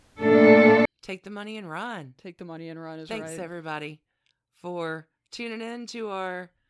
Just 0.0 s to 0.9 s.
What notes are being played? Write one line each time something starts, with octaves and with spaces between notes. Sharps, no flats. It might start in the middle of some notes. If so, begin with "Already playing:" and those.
A#2 A3 D4 A4